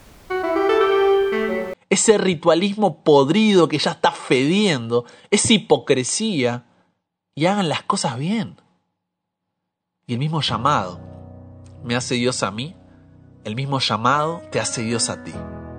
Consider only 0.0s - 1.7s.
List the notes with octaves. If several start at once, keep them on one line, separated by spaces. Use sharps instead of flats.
F#4
E4
G4
A4
G4
A3
F#3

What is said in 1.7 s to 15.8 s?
ese ritualismo podrido que ya está fediendo, esa hipocresía, y hagan las cosas bien. Y el mismo llamado me hace Dios a mí, el mismo llamado te hace Dios a ti.